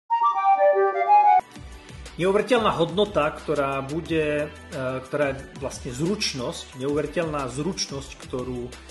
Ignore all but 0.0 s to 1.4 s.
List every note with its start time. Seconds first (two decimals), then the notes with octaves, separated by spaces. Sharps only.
0.10 A#5
0.23 D6
0.35 G5
0.57 D5
0.74 G4
0.93 F5
1.07 G#5
1.25 F#5